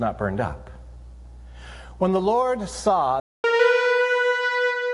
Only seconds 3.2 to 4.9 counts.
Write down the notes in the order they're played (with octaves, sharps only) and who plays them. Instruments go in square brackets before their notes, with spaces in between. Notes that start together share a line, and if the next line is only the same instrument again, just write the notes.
[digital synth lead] A#4
B4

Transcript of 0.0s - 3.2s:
not burned up. When the Lord saw